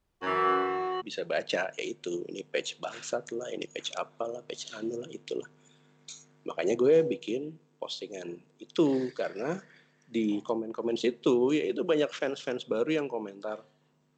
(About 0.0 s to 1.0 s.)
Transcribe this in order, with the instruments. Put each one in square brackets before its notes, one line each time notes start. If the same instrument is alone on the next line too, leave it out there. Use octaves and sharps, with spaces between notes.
[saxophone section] F#2 E3 F#4